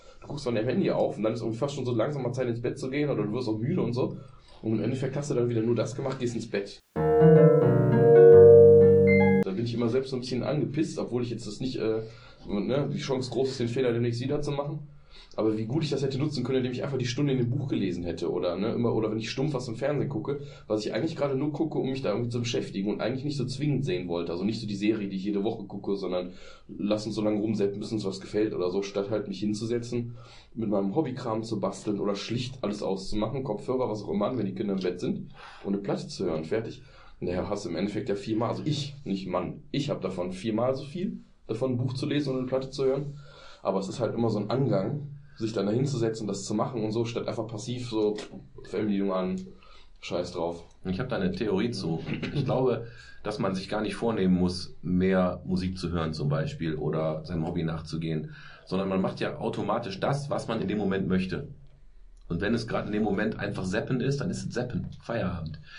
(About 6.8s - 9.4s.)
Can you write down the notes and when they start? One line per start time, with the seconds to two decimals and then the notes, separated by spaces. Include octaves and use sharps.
6.96 D#2
7.20 E3
7.35 D3
7.61 B1
7.92 A#3
8.15 F#4
8.32 G2
8.81 G3
9.07 C7
9.20 G#5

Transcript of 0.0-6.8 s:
Du guckst von dem Handy auf und dann ist irgendwie fast schon so langsam mal Zeit ins Bett zu gehen oder du wirst auch müde und so. Und im Endeffekt hast du dann wieder nur das gemacht, gehst ins Bett.